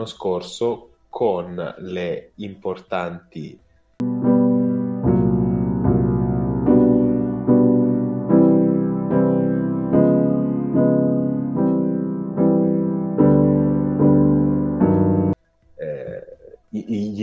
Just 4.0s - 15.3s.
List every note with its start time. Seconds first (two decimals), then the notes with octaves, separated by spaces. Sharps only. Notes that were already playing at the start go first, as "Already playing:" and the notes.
Already playing: B2 G3 B3
4.22 B2 G3 B3
5.03 C2 A#2 F#3
5.84 C2 A#2 F#3
6.66 B2 G3 B3 D4 F#4
7.47 B2 G3 B3 D4 F#4
8.29 C3 E3 G3 C4 E4
9.10 C3 E3 G3 C4 E4
9.92 C#3 F3 G#3 B3
10.74 C#3 F3 G#3 B3
11.55 E3 G3 C4
12.36 E3 G3 C4
13.17 D2 D3 G3 B3 D4
13.99 D2 D3 G3 B3 D4
14.80 G2 D#3 F#3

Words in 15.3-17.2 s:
eh, gli